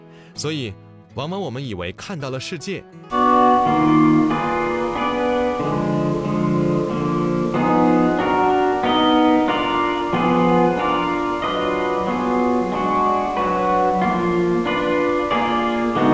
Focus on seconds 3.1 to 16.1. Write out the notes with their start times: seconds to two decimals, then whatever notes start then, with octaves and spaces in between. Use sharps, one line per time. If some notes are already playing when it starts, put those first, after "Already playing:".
Already playing: B3 D4 F#4 D5
3.66 D#3 A#3 F4
4.30 A#3 F4 G#4 B4 D5
4.95 B3 D4 G#4 B4 D5
5.60 D3 F3 G#3
6.25 D3 F3 G#3
6.90 D3 F3 A#3
7.54 F3 B3 D#4 G#4
8.19 D4 F#4 A#4
8.83 B3 D#4 A#4 D#5
9.48 D4 F4 A#4 D5
10.13 F3 B3 F4 G#4 B4
10.77 D4 F4 A#4 D5
11.42 F#3 D4 F4 B4 D#5
12.07 F#3 B3 F4 G#4
12.72 G#3 D4 F#4
13.37 F#3 D4 F#4 B4
14.02 F3 A#3 F4
14.66 D4 F4 B4 D5
15.31 A#3 F4 G#4 D5
15.95 D3 G#3 B3 D#4 F#4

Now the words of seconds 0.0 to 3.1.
所以往往我们以为看到了世界。